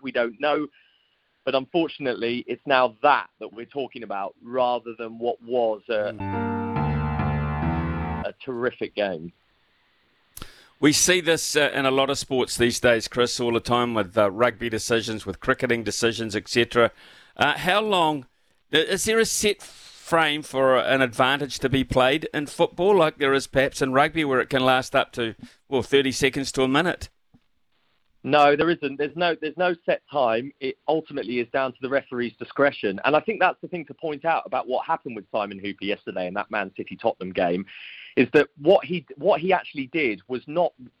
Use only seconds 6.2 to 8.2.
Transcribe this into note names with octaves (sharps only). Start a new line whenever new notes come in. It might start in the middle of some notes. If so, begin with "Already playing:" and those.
Already playing: G2 A5
A#3
D2
D2
E2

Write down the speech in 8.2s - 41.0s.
a terrific game. We see this uh, in a lot of sports these days, Chris, all the time with uh, rugby decisions, with cricketing decisions, etc. Uh, how long is there a set frame for an advantage to be played in football, like there is perhaps in rugby, where it can last up to well thirty seconds to a minute? No, there isn't. There's no there's no set time. It ultimately is down to the referee's discretion. And I think that's the thing to point out about what happened with Simon Hooper yesterday in that Man City Tottenham game is that what he what he actually did was not